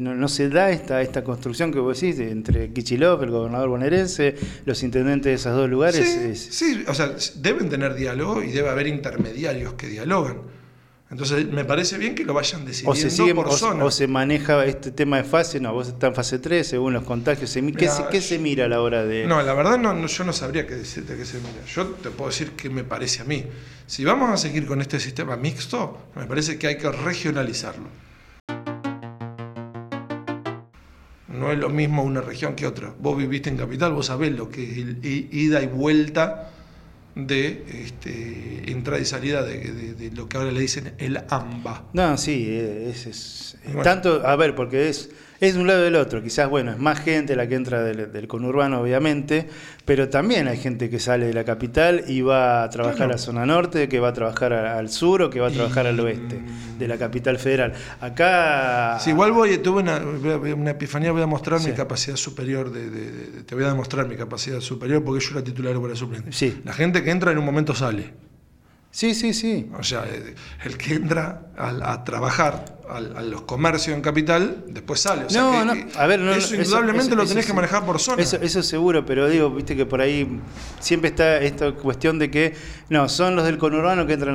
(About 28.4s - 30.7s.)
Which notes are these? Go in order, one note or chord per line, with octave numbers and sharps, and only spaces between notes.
A#2 D4
A#2 D4
A#2 C#4
A#2
A#2
A#2
A#2
A#2
A#2 C#4
A#2 D4
A#2 D4 F4
A#2 E4 G4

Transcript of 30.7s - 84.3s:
No es lo mismo una región que otra. Vos viviste en capital, vos sabés lo que es ida y vuelta de este, entrada y salida de, de- de lo que ahora le dicen el AMBA. No, sí, es, es- bueno. tanto, a ver, porque es, es de un lado del otro, quizás, bueno, es más gente la que entra del, del conurbano, obviamente, pero también hay gente que sale de la capital y va a trabajar Claro. a zona norte, que va a trabajar a- al sur o que va a trabajar Y- al oeste de la capital federal. Acá... Si igual voy, tuve una, una epifanía, voy a mostrar Sí. mi capacidad superior, de, de- de- te voy a demostrar mi capacidad superior porque yo era titular por la suplente. Sí. La gente que entra en un momento sale. Sí, sí, sí. O sea, el que entra al- a, trabajar a los comercios en capital, después sale. O sea, no, que- no, a ver, no, eso indudablemente eso- lo tenés que manejar por zona. Eso, eso seguro, pero digo, viste que por ahí siempre está esta cuestión de que, no, son los del conurbano que entran